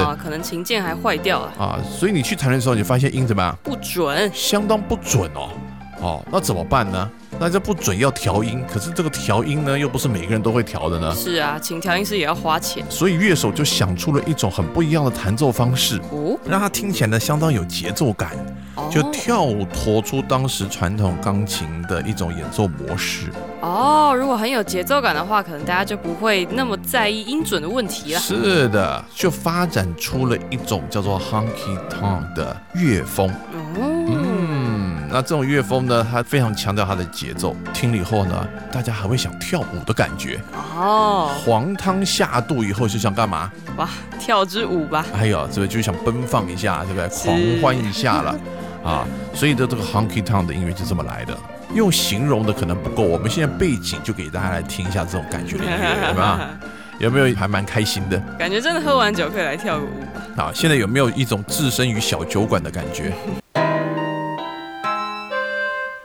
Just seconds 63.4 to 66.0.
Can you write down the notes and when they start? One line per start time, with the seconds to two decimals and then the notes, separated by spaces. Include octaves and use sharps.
63.55 D#3 G3 G#3 B3 E4 E5
63.97 A#5
64.38 E4 G5
64.84 G#3 E6
65.31 C5 D5